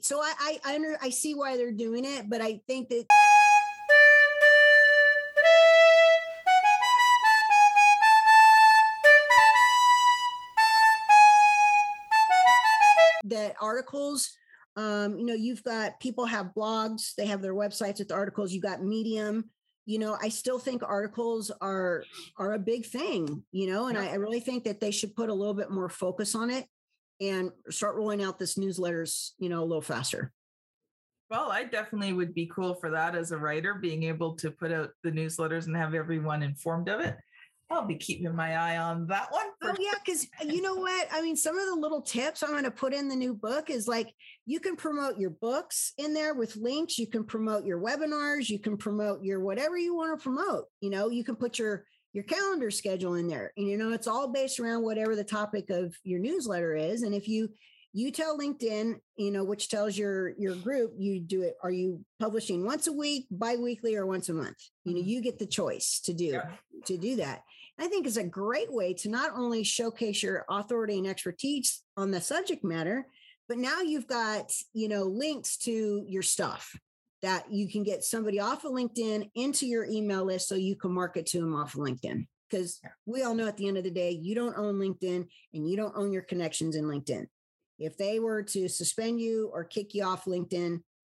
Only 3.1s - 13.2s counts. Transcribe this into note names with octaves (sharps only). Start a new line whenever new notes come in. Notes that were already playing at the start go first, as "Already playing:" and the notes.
Already playing: G#5
D5
D5
D5
E5
F#5
G#5
B5
B5
A5
G#5
G#5
A5
A5
D5
B5
A5
B5
A5
G#5
A5
F#5
B5
A5
G#5
E5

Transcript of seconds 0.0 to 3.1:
So I I I, under, I see why they're doing it, but I think that